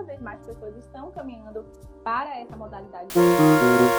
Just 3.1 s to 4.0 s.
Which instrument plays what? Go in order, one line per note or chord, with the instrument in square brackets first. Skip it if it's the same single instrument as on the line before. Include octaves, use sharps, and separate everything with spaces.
[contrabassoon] F3 [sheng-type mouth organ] F4 A#4 C#5 F5
[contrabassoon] D#3
B2
B2